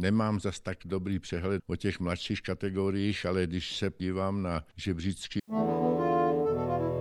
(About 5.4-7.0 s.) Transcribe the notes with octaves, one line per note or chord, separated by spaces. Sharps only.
E2 D3 A3
B3
B3
F4
E2 B2 A4
A4
F4
E4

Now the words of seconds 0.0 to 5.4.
Nemám zas tak dobrý přehled o těch mladších kategoriích, ale když se dívám na žebřícky